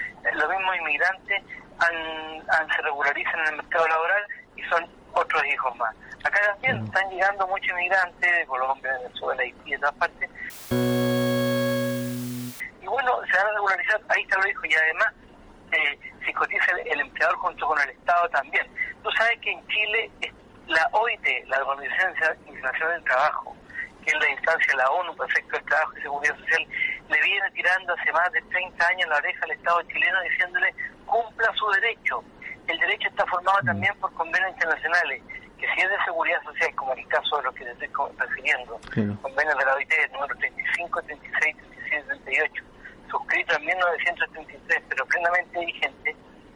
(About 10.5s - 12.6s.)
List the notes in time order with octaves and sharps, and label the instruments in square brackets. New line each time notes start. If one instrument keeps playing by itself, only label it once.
[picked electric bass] B2 [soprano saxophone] C#5